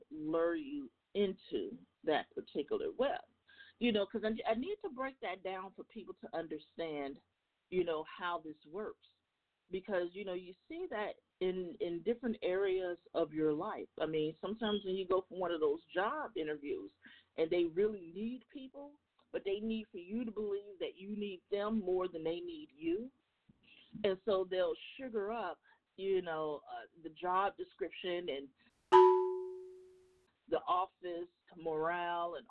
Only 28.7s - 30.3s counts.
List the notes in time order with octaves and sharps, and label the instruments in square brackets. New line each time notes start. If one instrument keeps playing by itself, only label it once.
[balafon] F#4 A5 B5